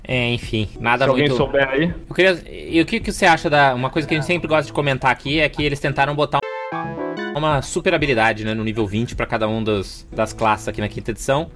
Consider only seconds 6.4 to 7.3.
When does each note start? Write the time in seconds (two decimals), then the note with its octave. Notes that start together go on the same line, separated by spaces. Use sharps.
6.42 A4 C5
6.72 E3 G5 G#5 C#6 D6
6.84 C#2
6.97 D4 E4 F#4 C5
7.17 G#3 E4 F4 F#5 A6